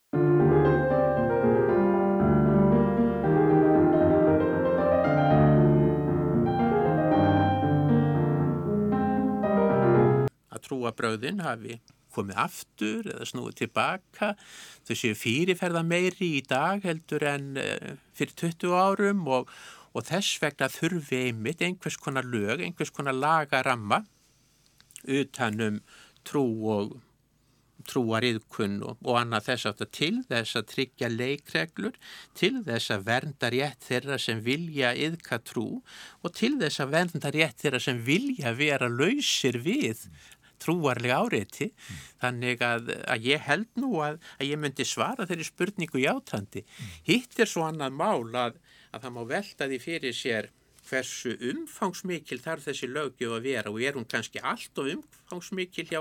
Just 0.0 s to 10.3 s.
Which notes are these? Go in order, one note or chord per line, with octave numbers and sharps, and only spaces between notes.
D3 F4
F4
D#2 G4
G#4
C4 C5
C4 D5
A#2 C5
A#4
A#2 G#4
G4
G3 F4
G3
D2
G3
A#3
A#3
D#3 G4
G#4
D#3 G4
D#4
F2 F4
D#4
F2
G4
F2 A#4
C5
F2
C5
C4 D5
D#5
D3 F5
G5
D2 D#5
F3
D3
F2
A#2
G5
A#3 F5
G#4
D#3 C5
D#5
G2 G5
G5
C4 G5
D3
A#3
F2
F2
G#3
C4
C4
G3 D#5
A#4
C3 G4
F4
A#2 G#4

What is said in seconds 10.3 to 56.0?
að trúabröðin hafi komið aftur eða snúið tilbaka. Þau séu fyrirferða meiri í dag heldur en uh, fyrir 20 árum og, og þess vegna þurfi einmitt einhvers konar lög, einhvers konar lagaramma utanum trú og trúariðkunn og, og annað þess aftur til þess að tryggja leikreglur, til þess að vernda rétt þeirra sem vilja yðka trú og til þess að vernda rétt þeirra sem vilja vera lausir við trúarlega áreiti mm. þannig að, að ég held nú að, að ég myndi svara þeirri spurningu játandi. Mm. Hitt er svo annað mál að, að það má velta því fyrir sér hversu umfangsmikil þarf þessi lögjöf að vera og er hún kannski allt of umfangsmikil hjá